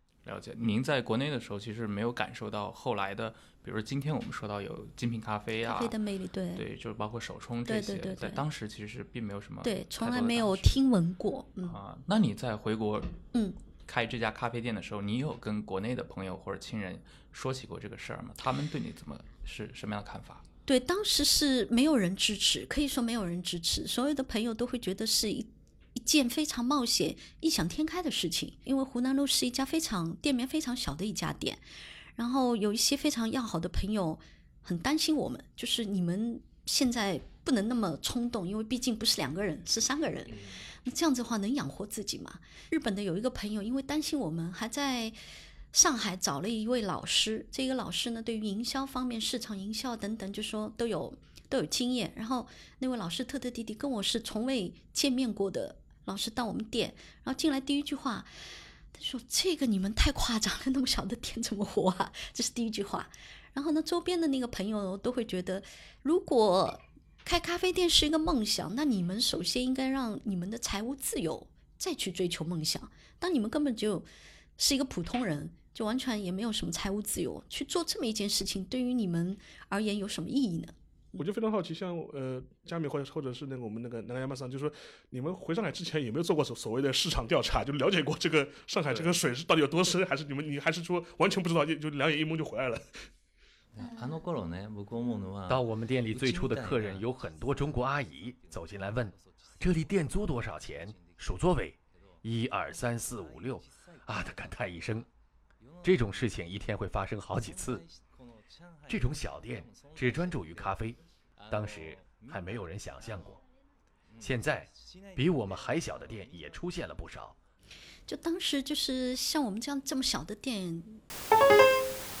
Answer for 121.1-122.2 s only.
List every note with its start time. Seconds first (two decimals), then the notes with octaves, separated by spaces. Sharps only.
121.32 A4
121.41 C#5
121.50 G#4
121.59 C5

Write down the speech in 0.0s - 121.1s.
了解，您在国内的时候其实没有感受到后来的，比如说今天我们说到有精品咖啡啊，咖啡的魅力，对对，就是包括手冲这些，对对对对在当时其实并没有什么对，从来没有听闻过，嗯啊。那你在回国嗯。开这家咖啡店的时候，你有跟国内的朋友或者亲人说起过这个事儿吗？他们对你怎么是什么样的看法？对，当时是没有人支持，可以说没有人支持，所有的朋友都会觉得是一一件非常冒险、异想天开的事情。因为湖南路是一家非常店面非常小的一家店，然后有一些非常要好的朋友很担心我们，就是你们现在不能那么冲动，因为毕竟不是两个人，是三个人，那这样子的话能养活自己吗？日本的有一个朋友，因为担心我们，还在。上海找了一位老师，这个老师呢，对于营销方面、市场营销等等，就说都有都有经验。然后那位老师特特地地跟我是从未见面过的老师到我们店，然后进来第一句话，他说：“这个你们太夸张了，那么小的店怎么活啊？”这是第一句话。然后呢，周边的那个朋友都会觉得，如果开咖啡店是一个梦想，那你们首先应该让你们的财务自由，再去追求梦想。当你们根本就是一个普通人，就完全也没有什么财务自由，去做这么一件事情，对于你们而言有什么意义呢？我就非常好奇，像呃，佳美或者或者是那个我们那个南亚马桑，就是说你们回上海之前有没有做过所所谓的市场调查，就了解过这个上海这个水是到底有多深，还是你们你还是说完全不知道，就就两眼一蒙就回来了？あの頃ね、僕思うのは到我们店里最初的客人有很多中国阿姨走进来问：“这里店租多少钱？数座位，一二三四五六。”啊的感叹一声。这种事情一天会发生好几次。这种小店只专注于咖啡，当时还没有人想象过。现在，比我们还小的店也出现了不少。就当时就是像我们这样这么小的店，